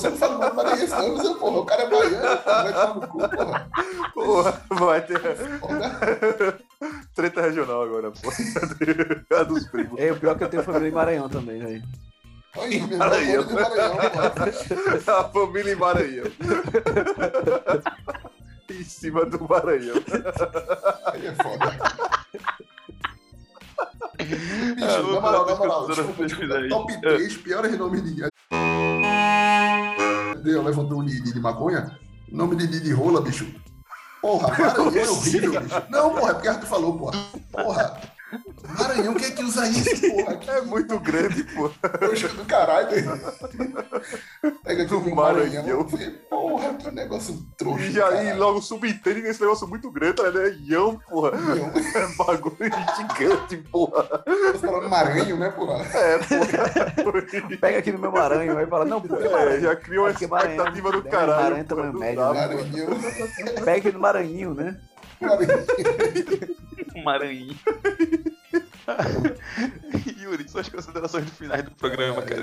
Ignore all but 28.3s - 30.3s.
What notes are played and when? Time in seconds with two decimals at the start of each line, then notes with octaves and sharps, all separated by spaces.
28.52 E2 D#7
29.03 G#3
29.98 G#2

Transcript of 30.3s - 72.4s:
Deu, levantou um de, de, maconha. Nome de, de, de rola, bicho. Porra, Maranhão é horrível, bicho. Não, porra, é porque Arthur falou, porra. Porra. Maranhão, quem é que usa isso, porra? Que É muito grande, porra. coxa do caralho. Pega aqui Do no Maranhão. Maranhão. vê, Porra, que negócio trouxa. E do aí caralho. logo subentende nesse negócio muito grande, né? Ião, porra. Maranhão. É bagulho gigante, porra. Tô falando Maranhão, né, porra? É, porra. Pega aqui no meu Maranhão aí e fala, não, porque É, Maranhão. já criou uma É Maranhão- expectativa do é, caralho. Maranhão é porra, tamanho médio, né? porra. Maranhão. Pega aqui no Maranhão, né? Um Maranhão. Yuri, suas considerações do finais do programa, É, cara.